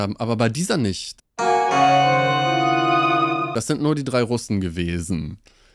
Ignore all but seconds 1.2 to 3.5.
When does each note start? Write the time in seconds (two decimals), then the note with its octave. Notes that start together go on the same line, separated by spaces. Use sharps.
1.39 A#3 F#4 G#5
1.71 C#3 D#4 C#5 F5 F#5
2.04 F#2 D3 D#3 C5
2.45 D#3 D4 E4 F4 D#6